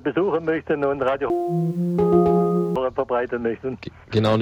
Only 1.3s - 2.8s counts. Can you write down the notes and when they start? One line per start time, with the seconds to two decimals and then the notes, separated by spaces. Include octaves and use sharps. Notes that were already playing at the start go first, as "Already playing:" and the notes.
Already playing: F4
1.48 E3
1.74 F3
1.99 G#4
2.12 F4
2.26 G#4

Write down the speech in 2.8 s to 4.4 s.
Horeb verbreiten möchten. Genau, und